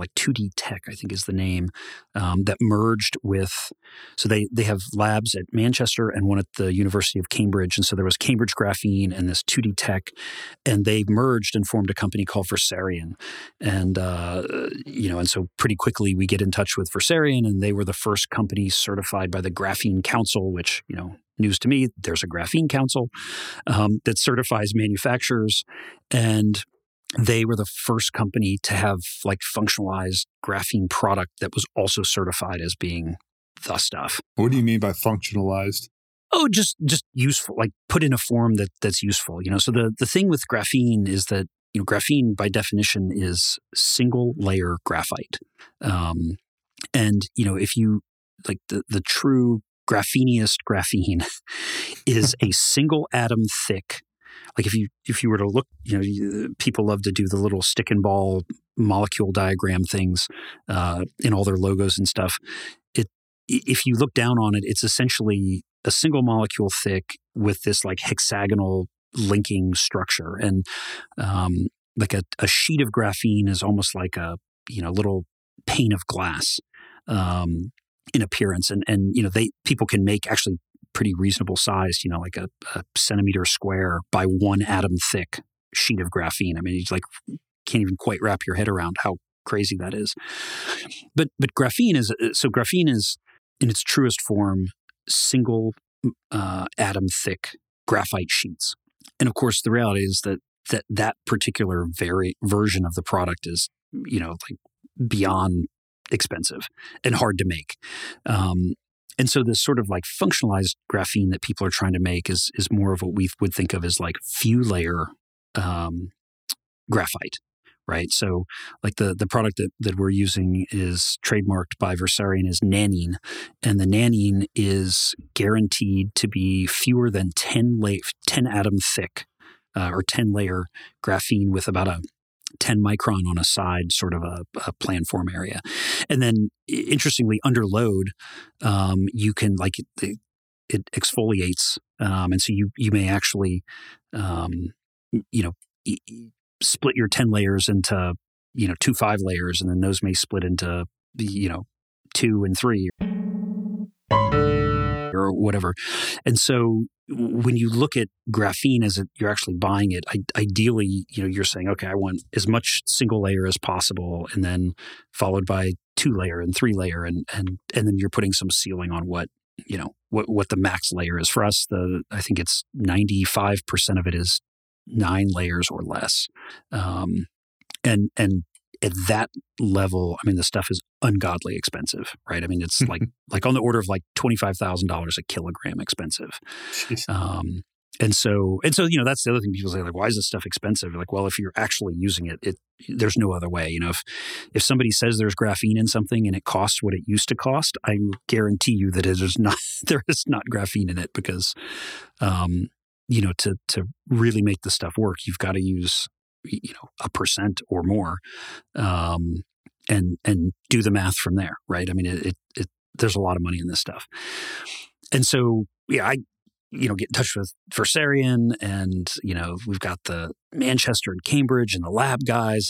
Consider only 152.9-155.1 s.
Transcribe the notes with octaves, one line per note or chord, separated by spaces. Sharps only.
F#3 G#3 A3
A1 G#2 G#3 C#5 B5 C6
C2 G#2 D3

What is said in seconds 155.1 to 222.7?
or whatever. And so when you look at graphene as it, you're actually buying it, I, ideally, you know, you're saying, okay, I want as much single layer as possible, and then followed by two layer and three layer, and and and then you're putting some ceiling on what you know what what the max layer is. For us, the I think it's 95 percent of it is nine layers or less, um, and and at that level, I mean, the stuff is ungodly expensive, right? I mean, it's like like on the order of like twenty five thousand dollars a kilogram expensive. Um, and so and so, you know, that's the other thing people say, like, why is this stuff expensive? Like, well, if you're actually using it, it there's no other way. You know, if if somebody says there's graphene in something and it costs what it used to cost, I guarantee you that it is not there is not graphene in it because um, you know, to to really make the stuff work, you've got to use you know a percent or more um, and and do the math from there right? I mean it, it, it, there's a lot of money in this stuff. And so yeah i you know get in touch with Versarian and you know we've got the manchester and cambridge and the lab guys